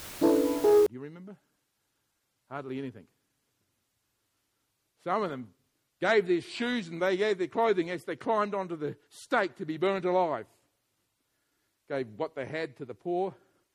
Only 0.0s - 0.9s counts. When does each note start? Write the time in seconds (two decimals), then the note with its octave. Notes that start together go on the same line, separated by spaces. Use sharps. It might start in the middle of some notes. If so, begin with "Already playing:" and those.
0.21 C#4 D4 E4 A4 B4
0.64 E4 G#4 A#4